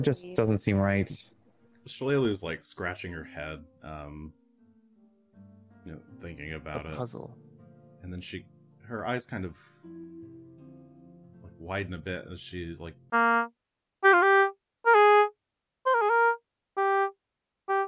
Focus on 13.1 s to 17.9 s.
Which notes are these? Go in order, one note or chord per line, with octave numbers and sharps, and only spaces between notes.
A#3
G4
F4
G4
A#4
G#4
C5
A#4
G#4
A#4
G4
G4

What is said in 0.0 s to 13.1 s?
That just leave. doesn't seem right. Shalelu's like scratching her head, um, you know, thinking about a it, puzzle. and then she, her eyes kind of like widen a bit as she like